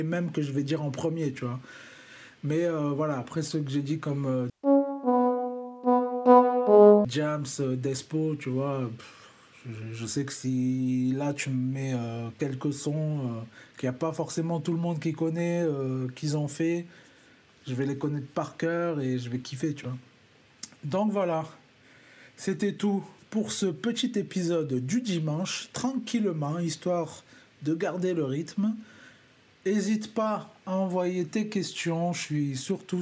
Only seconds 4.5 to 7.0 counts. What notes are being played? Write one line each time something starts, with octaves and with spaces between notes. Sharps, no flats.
C#4
B3
B3
B3
G#3